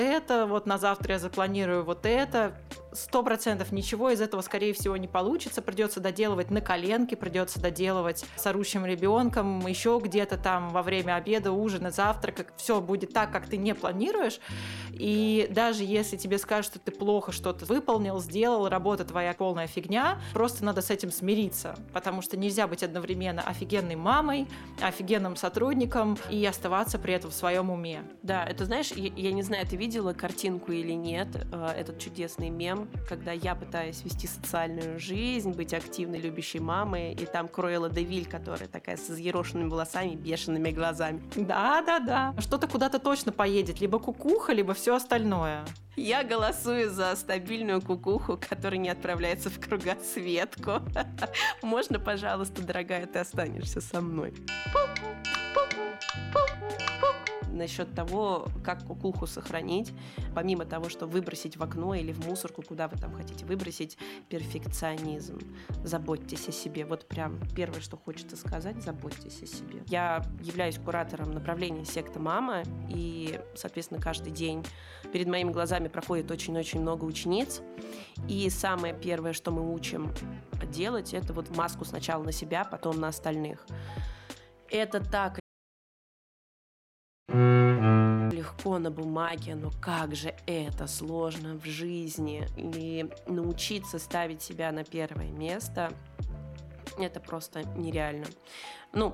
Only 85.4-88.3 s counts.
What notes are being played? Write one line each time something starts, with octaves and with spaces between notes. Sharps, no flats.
B2
A2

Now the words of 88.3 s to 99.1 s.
легко на бумаге, но как же это сложно в жизни. И научиться ставить себя на первое место это просто нереально. Ну,